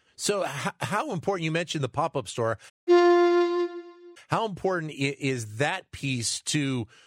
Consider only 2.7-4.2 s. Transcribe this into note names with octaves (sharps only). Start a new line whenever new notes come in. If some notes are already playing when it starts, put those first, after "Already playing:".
F4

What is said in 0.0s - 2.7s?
So, how important you mentioned the pop up store?